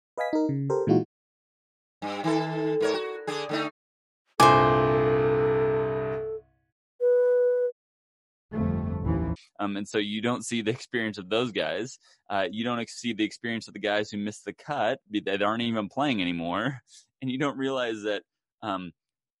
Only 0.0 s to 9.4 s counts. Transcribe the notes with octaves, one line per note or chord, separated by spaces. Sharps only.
B4 D#5 F5 G#5 B6
D#4 A#4
C#3
G4 A4 A#4 C5
A#2 E3 G#3 D#4 F4 F#4
G2
D#3 A4
G#2 A#4 C#5
F#4
D3 D4 G#4
D3 A3 D#4
C2 G2 A#2 A4 C5 G#5 D6
B4
G1 F2 A3
A1 D#2 A2 E3 F3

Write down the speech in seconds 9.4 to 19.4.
Um, and so you don't see the experience of those guys. Uh, you don't see the experience of the guys who missed the cut that aren't even playing anymore. And you don't realize that, um,